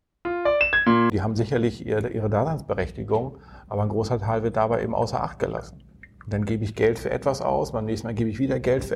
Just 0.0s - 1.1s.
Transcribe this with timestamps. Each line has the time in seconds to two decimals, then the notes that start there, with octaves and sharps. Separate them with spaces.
0.25 F4
0.45 D5
0.61 E7
0.73 G#6
0.86 A#2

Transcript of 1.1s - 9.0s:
Die haben sicherlich ihre Daseinsberechtigung, aber ein großer Teil wird dabei eben außer Acht gelassen. Dann gebe ich Geld für etwas aus, beim nächsten Mal gebe ich wieder Geld für